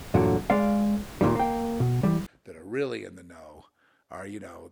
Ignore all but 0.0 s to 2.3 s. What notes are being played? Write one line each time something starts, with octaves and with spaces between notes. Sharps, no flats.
E2 G2 A#2 D3 F#3
G#3 D5 F5
D2 A#2 D3 D#3 G3
A#3 G5
B2
E3 G3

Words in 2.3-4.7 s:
that are really in the know are, you know,